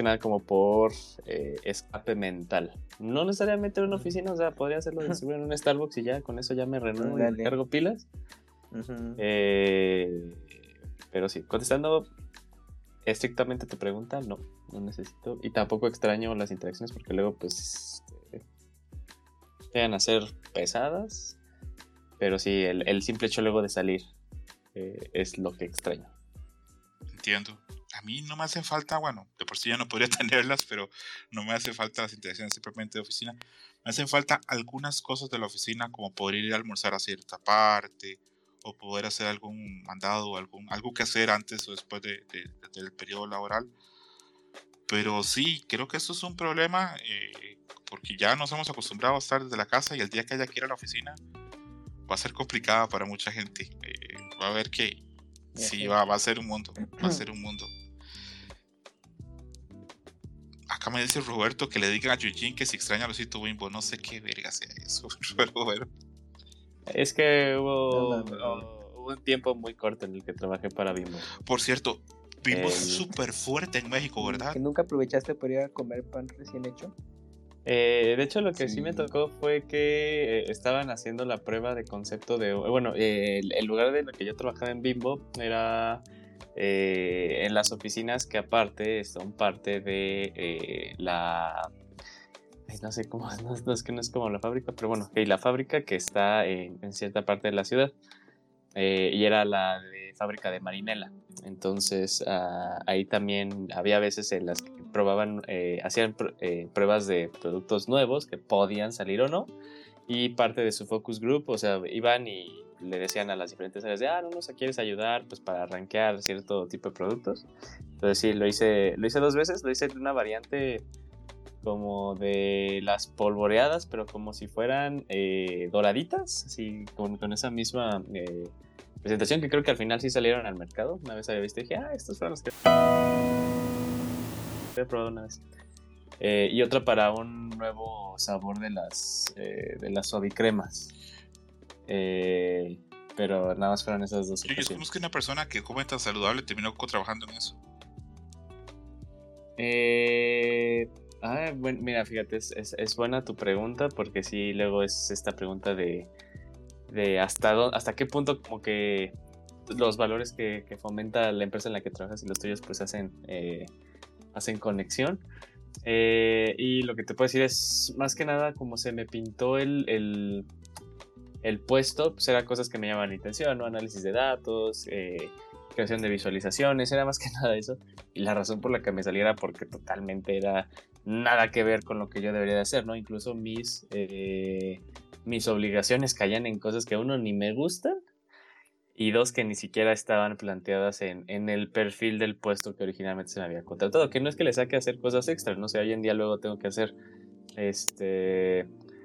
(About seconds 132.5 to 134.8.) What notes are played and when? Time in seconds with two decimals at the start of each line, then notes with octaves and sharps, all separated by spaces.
132.66 D#1 A1 E2 B3 B4 D#5 E5 F#5